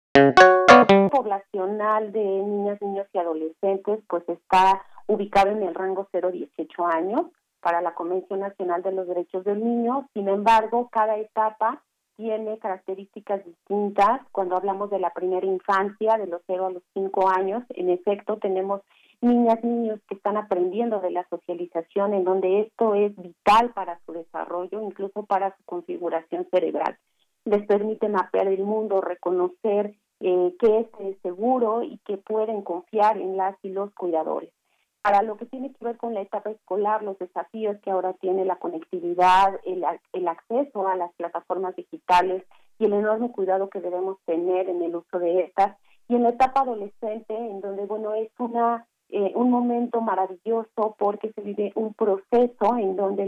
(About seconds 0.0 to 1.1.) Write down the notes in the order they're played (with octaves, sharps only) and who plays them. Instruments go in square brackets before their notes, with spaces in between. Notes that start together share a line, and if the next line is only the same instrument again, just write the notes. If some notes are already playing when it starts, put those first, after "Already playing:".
[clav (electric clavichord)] C#3
F#4 C#5
B3 C#5 D5 F5
G3